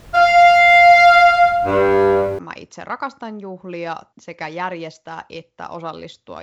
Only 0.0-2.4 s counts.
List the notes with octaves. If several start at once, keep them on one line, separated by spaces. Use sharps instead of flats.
F5
G2